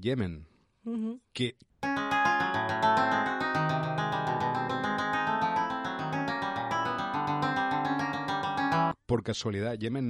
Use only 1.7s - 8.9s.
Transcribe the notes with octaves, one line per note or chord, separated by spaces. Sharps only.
C#4
G#3
G#4
F4
F#3
A2
A2
A3
C4
G#3
F#4
D#4
D#3
C3
C3
G#3
G3
B2
B2
C4
C4
G#3
G#3
D#4
A3
F3
E4
C4
F#3
D#3
C#4
A#3
G3
A#2
E4
B3
G3
D3
D3
C4
G3
D3
C#4
A#3
A#3
G3
G3
C#4
E3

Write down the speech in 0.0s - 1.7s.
Yemen. Que